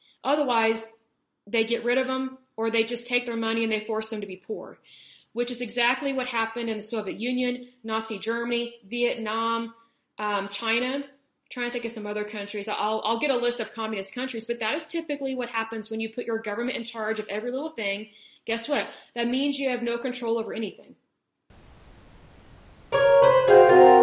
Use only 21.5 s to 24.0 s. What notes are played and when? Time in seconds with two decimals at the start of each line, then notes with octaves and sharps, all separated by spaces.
22.92 A#4 C#5
23.22 B4 C5
23.48 F#4 G#4 C5 F5 G5
23.69 C4 F4 F#4 A#4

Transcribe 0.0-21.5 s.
Otherwise, they get rid of them or they just take their money and they force them to be poor, which is exactly what happened in the Soviet Union, Nazi Germany, Vietnam, um, China. Trying to think of some other countries. I'll, I'll get a list of communist countries, but that is typically what happens when you put your government in charge of every little thing. Guess what? That means you have no control over anything.